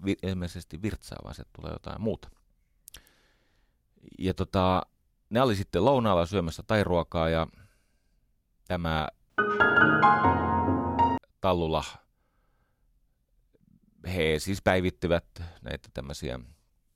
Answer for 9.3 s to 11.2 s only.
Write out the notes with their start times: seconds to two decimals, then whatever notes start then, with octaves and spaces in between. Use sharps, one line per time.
9.38 G#3 D#6 F#6
9.60 F6 G#6
9.76 F6
9.80 D#3 D#6 F#6
10.02 G#5 C6
10.23 F2 F#5 A#5
10.67 F2
10.99 A#5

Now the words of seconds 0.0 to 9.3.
ilmeisesti virtsaa, vaan se tulee jotain muuta. Ja tota, ne oli sitten lounaalla syömässä tai ruokaa ja tämä